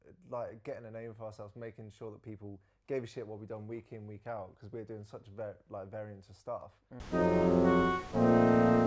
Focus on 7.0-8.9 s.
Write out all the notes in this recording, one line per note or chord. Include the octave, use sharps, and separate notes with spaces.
F2 C3 F#3 D#4
F#4
A#2 F3 A3 C4 D#4